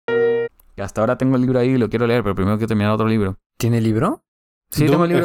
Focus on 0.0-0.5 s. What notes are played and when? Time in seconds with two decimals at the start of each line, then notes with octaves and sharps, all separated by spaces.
0.08 B2 A#4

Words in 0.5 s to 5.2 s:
Hasta ahora tengo el libro ahí y lo quiero leer, pero primero quiero terminar otro libro. ¿Tiene libro? Sí, tengo el libro.